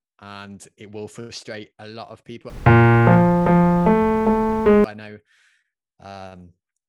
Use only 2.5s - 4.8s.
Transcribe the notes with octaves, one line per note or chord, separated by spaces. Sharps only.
A#2
F3
F3
A3
A3
G#3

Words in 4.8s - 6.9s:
I know. Um,